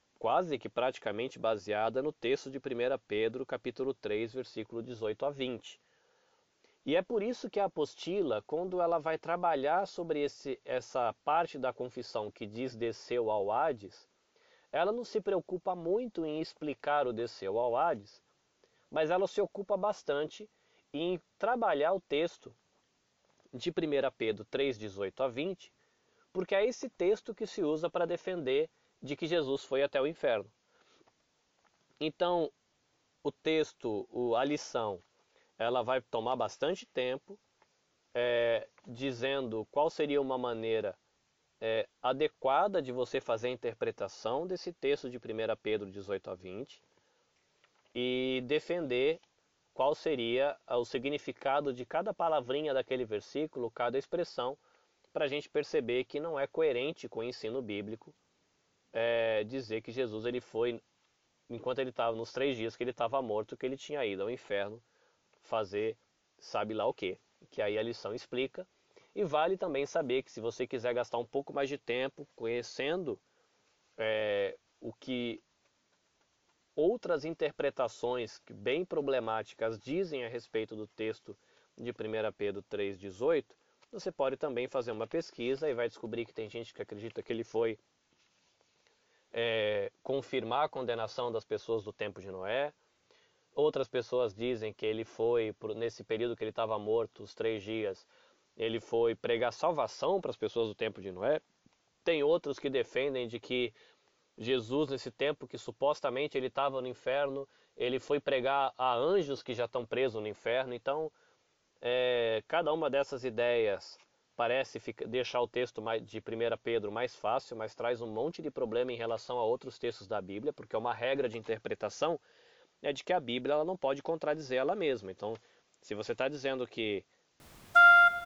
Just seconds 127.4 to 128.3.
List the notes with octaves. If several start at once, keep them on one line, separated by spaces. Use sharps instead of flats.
F5